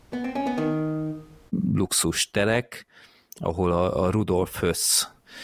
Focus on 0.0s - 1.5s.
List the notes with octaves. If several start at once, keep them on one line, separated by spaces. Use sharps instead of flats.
B3
C4
C#4
B3
D#3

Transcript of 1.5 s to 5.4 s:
luxus telek, ahol a, a Rudolf Höss